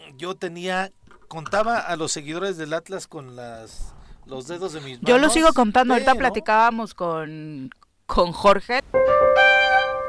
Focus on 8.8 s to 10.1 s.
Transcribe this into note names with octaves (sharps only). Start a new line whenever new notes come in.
C5
D5
C5
G5